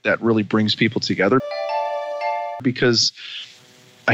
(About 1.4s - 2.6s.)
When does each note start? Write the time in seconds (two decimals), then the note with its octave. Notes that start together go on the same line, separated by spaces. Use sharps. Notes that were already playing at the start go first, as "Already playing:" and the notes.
Already playing: D5
1.51 E5 G5
1.69 F5 A5
2.21 F5 A5